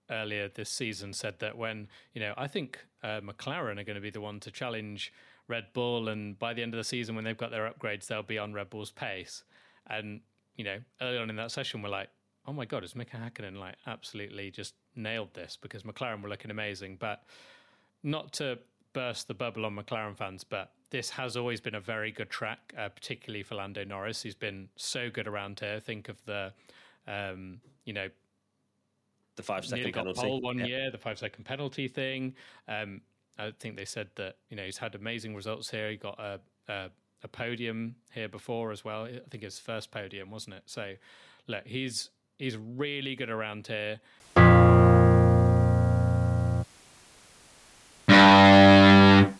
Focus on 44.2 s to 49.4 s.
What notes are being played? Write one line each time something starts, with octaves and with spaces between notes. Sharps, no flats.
F2 A#2 B6
G2